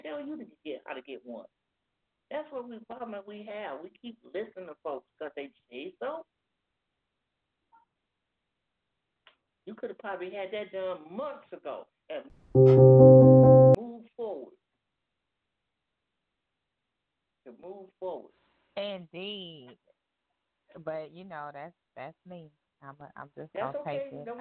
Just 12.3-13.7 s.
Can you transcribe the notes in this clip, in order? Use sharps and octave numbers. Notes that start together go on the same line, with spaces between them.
C3
C3
C4
C4
C4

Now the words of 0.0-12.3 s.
tell you to get how to get one? That's what we problem we have. We keep listening to folks because they say so. You could have probably had that done months ago and